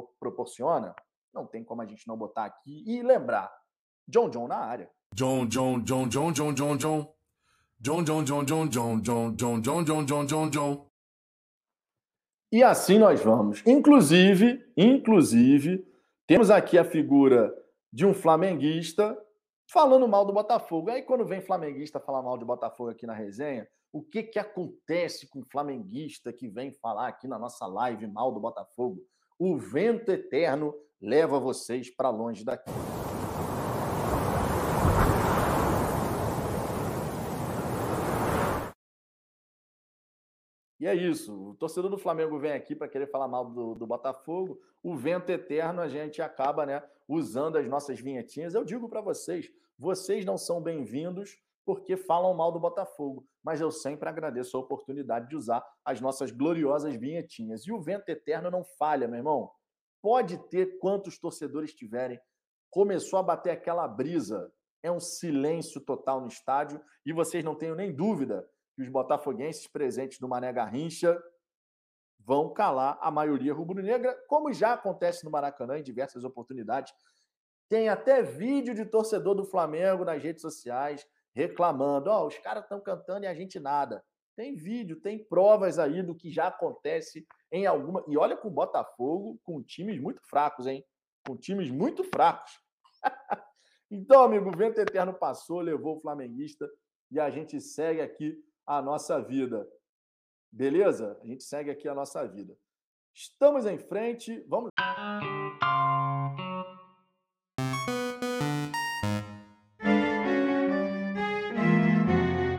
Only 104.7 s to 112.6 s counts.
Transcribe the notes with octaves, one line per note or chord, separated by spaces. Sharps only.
F#3 B5 G6
G#3
D3 G4
C#3 F5 C6 D6 F6
F#3
C3
C#6
B3
B3
D3
A#5
G#2
G#3 D4 A4 B4 F5
C#4 F#4
G3 D5
G#4
E3 G#3 A#3 F4 E5
F2 C3 F3 F#4